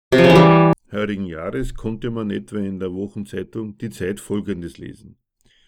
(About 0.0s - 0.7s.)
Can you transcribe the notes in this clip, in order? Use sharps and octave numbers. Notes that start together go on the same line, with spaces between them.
C3
F3
C#3
E3
G3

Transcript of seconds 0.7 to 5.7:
heurigen Jahres konnte man etwa in der Wochenzeitung Die Zeit Folgendes lesen.